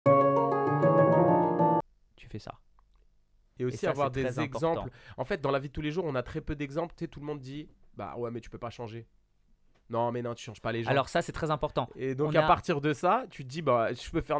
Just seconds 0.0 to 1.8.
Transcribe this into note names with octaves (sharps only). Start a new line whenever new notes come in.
C#3 C#5
C#5
A#3
G#4
D3 G#4
E3 C#5
D#3 C#5
E3
D#4
F3
D4
A#3
E3 D4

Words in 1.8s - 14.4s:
tu fais ça. Et aussi ça, avoir des important. exemples. En fait, dans la vie de tous les jours, on a très peu d'exemples. Tu sais, tout le monde dit Bah ouais, mais tu peux pas changer. Non, mais non, tu changes pas les gens. Alors ça c'est très important. et donc, on à a- partir de ça, tu te dis Bah, je peux faire